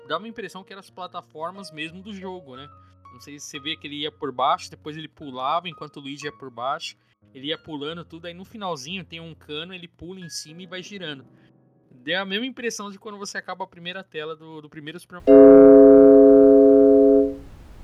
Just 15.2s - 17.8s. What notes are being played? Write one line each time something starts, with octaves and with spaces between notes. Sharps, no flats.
C#4 G#4 C5 E5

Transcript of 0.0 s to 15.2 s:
dá uma impressão que eram as plataformas mesmo do jogo, né? Não sei se você vê que ele ia por baixo, depois ele pulava enquanto o Luigi ia por baixo. Ele ia pulando tudo, aí no finalzinho tem um cano, ele pula em cima e vai girando. Deu a mesma impressão de quando você acaba a primeira tela do, do primeiro Super